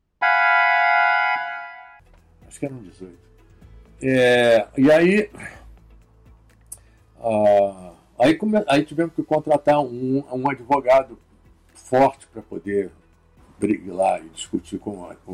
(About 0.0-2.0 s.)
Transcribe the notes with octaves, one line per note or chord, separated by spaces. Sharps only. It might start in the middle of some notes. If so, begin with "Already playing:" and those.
F5 F#5 G#5 B5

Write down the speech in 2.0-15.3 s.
Acho que eram 18. É, e aí, ah, aí, come- aí tivemos que contratar um, um advogado forte para poder brigar e discutir com o, com